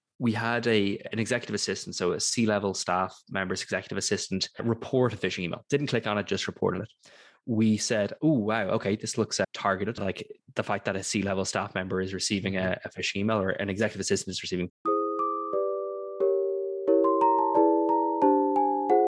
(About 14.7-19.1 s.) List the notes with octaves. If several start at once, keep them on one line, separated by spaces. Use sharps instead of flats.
E4 G#4 C5 D#6
D6
G4 B4 D5
G4 A#4 C#5
E4 G4 A#4 C#5
C6
A#5
A5
E4 G#4 B4 D5 A5
A#5
D4 G4 C5 A5
G#5
F4 G#4 C5 F#5